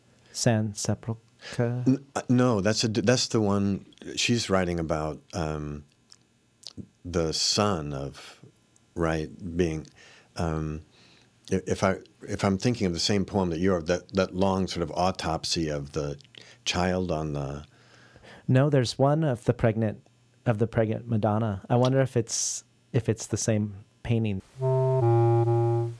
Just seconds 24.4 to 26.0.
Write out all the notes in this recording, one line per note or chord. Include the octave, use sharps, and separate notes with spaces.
C3
A#2
A#2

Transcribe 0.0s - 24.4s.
San Sepolcro? No, that's a that's the one she's writing about um, the son of right being. Um, if I if I'm thinking of the same poem that you're that that long sort of autopsy of the child on the. No, there's one of the pregnant of the pregnant Madonna. I wonder if it's if it's the same painting